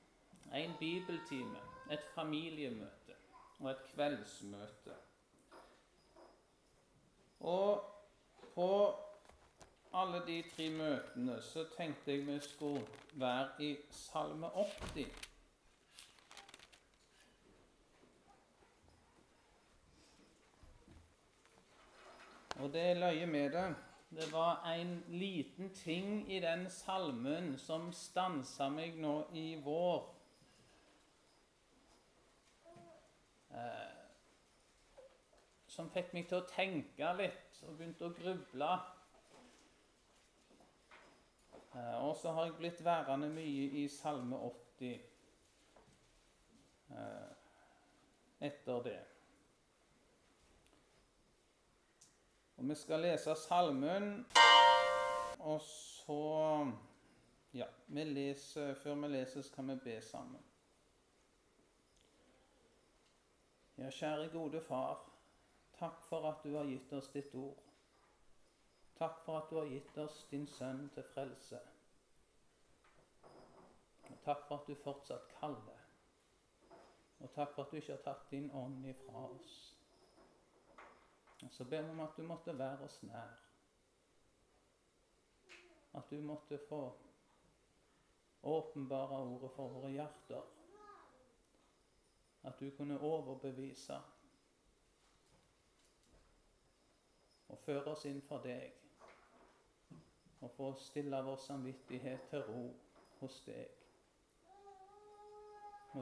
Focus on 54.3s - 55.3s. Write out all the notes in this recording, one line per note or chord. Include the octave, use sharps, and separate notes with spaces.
C5 D5 F5 A#5